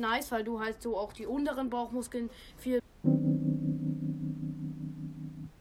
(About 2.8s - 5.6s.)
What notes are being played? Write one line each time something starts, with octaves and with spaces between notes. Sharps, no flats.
D#3 F#3 B3 C4 D4